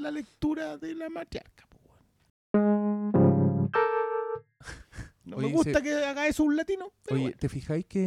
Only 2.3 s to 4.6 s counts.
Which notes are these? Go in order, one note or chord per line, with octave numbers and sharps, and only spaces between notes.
G#3
G#2 C#3 F3 G3
A4 A#4 A5 D6 E6 G6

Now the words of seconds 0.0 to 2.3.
la- lectura de la matriarca.